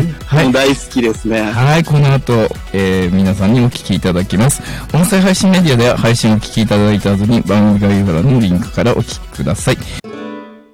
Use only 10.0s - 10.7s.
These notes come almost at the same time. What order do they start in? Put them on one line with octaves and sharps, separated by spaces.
A3 G#4 D4 B3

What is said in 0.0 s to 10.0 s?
て、はい。大好きですね。はい、この後、えー、皆さんにお聞きいただきます。音声配信メディアでは配信をお聞きいただいた後に番組概要欄のリンクからお聞きください。